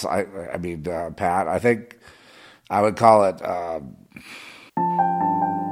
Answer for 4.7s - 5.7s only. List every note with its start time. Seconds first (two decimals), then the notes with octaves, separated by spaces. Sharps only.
4.77 F3 A5
4.99 G5
5.20 G2 A5
5.42 G5